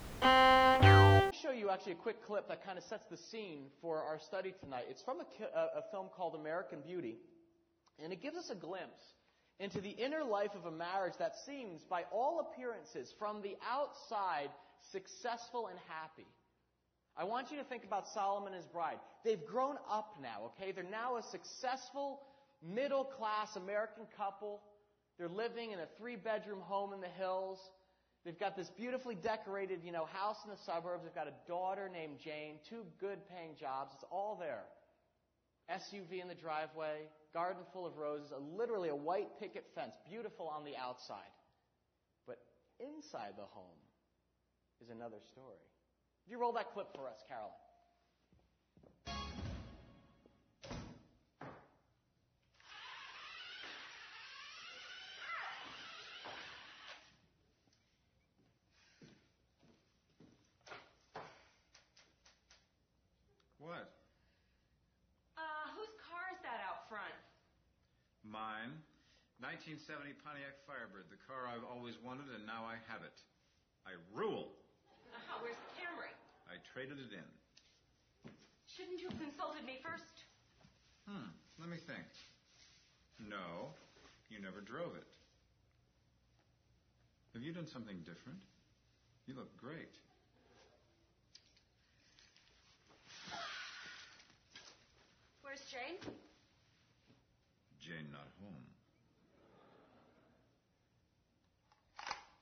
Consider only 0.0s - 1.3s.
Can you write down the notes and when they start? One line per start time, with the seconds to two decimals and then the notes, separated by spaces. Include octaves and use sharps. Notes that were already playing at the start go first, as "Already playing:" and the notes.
0.22 C4
0.82 G2 G4